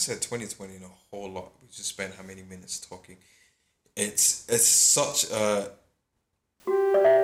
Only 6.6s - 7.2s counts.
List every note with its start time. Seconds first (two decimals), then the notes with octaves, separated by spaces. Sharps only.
6.67 F#4 G4
6.94 D5
7.05 E5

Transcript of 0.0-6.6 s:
said, twenty twenty in a whole lot. We just spent how many minutes talking. It's it's such a